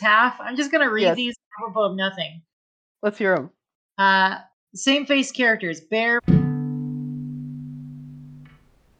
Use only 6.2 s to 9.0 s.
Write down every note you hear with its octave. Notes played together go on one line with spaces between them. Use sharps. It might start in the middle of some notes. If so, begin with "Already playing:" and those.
D3 B3